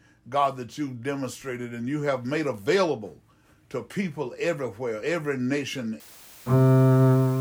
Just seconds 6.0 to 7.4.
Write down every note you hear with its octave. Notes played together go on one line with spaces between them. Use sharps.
C3